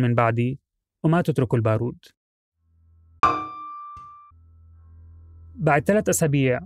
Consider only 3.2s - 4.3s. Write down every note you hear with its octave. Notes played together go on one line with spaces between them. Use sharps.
D6